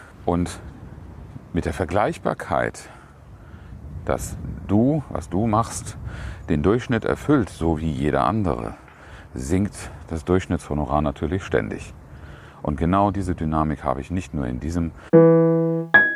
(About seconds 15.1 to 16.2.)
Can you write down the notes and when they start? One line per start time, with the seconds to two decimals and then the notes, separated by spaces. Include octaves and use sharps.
15.13 E3
15.94 G#6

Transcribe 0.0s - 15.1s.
und mit der Vergleichbarkeit, dass du, was du machst, den Durchschnitt erfüllt, so wie jeder andere, sinkt das Durchschnittshonorar natürlich ständig. Und genau diese Dynamik habe ich nicht nur in diesem